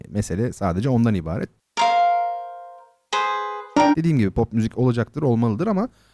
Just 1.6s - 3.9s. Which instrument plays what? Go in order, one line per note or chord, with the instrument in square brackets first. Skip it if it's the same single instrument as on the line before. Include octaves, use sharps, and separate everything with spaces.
[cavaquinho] A#4 C5 F5
G#4 B4 C5
[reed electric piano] D4 [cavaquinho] A#4 G5